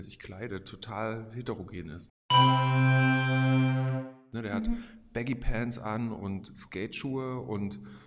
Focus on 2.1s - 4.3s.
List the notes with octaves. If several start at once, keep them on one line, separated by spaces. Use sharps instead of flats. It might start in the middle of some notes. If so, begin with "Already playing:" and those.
C3 C4 G5 B5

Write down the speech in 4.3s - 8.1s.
Ne? Der mhm. hat Baggy Pants an und Skateschuhe und